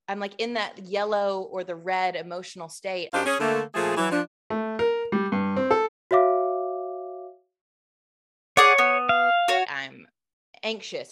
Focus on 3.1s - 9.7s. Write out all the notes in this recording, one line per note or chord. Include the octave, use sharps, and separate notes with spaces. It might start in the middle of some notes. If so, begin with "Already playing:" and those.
F#2 D4 D#4 G4 C5 F5
C#4 G#4
D3 A3 A#3
A#2 F3 A3 G#4
E3 F#3
F3 D4
A3
A#4
G3
G2
C4
A4
F#4 C#5 E5 F5 D6
G#4 C#5 D5 F#5
B3
F5
F#4 C#5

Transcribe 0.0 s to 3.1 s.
I'm like in that yellow or the red emotional state.